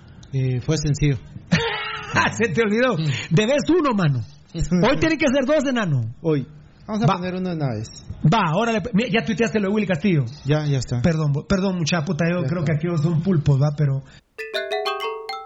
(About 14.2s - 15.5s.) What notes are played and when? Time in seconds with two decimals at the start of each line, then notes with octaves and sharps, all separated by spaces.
14.38 A4 A6 B6 D#7 E7
14.54 G4 D#5 E5 F#6 G#6 C7
14.71 G#4 E5 F#5
14.85 G4 G5 C#6 D#6 G6 E7
15.00 A4 A#5 C#6 C7 F#7
15.29 G5 E6